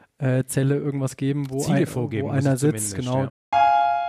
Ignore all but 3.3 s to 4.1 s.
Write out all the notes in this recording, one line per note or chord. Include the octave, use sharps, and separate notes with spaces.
F5 G#5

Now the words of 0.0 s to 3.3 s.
äh, Zelle irgendwas geben, wo, ein, wo einer sitzt, genau, ja.